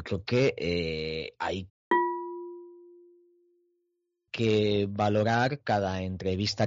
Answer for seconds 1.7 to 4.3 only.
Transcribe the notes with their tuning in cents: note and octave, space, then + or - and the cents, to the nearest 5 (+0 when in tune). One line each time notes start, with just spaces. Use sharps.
F4 +5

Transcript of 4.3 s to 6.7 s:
que valorar cada entrevista